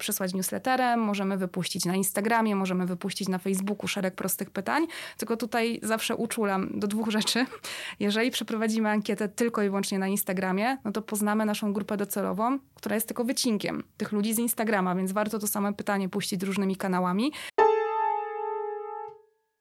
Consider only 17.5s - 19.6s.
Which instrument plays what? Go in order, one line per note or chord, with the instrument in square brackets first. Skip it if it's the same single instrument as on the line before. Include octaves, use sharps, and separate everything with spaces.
[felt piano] G#4 A4 A5